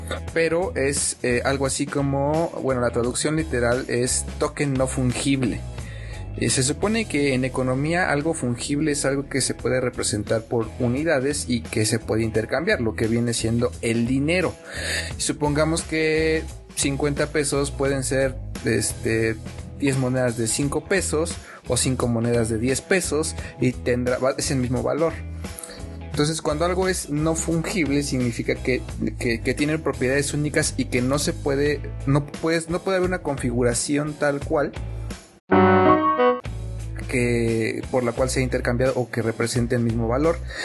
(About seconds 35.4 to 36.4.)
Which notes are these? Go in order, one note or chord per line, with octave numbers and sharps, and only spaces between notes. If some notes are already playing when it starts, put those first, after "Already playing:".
G2 F#3
D#4 C#6
B3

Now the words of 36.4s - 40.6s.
que por la cual se ha intercambiado o que represente el mismo valor.